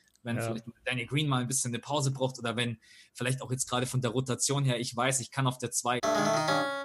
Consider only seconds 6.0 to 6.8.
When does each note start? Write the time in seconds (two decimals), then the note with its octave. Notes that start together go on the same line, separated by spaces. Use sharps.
6.03 G2 A3
6.15 G#3
6.18 D#3
6.25 A3
6.34 D#3 D#4
6.48 G2 C#4